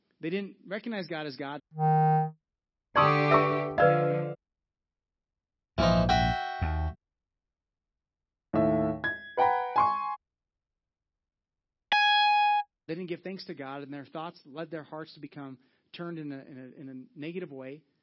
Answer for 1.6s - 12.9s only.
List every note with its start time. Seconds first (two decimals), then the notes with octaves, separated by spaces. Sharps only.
1.74 D#3
2.96 D3 G4 D5 A5 C6 C#6 D#6 E6
3.31 B4 E5 C#6 E6
3.78 D3 F3 B4 D5 D#5 F5 E6
5.78 A#1 G#2 E3 F3 D#4
6.09 F#4 E5 G5
6.62 D#2
8.53 D#2 A2 A3 E5
9.04 G#6
9.37 B4 F#5 G5 A#5 B5
9.76 G#5 C6 C#6
11.92 G#5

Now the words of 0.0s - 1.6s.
they didn't recognize God as God.